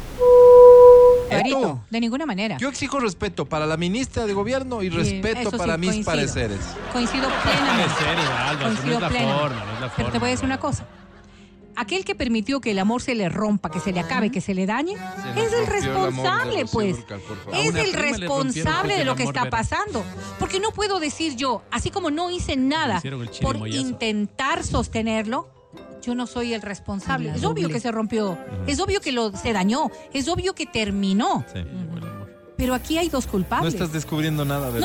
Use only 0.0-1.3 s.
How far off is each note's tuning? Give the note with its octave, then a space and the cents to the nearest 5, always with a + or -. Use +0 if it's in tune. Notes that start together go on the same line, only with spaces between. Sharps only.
B4 -5